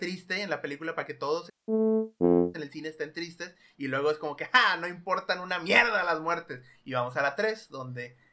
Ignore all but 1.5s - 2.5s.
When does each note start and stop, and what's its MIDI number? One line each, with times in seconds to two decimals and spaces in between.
1.69 2.00 57
2.21 2.44 41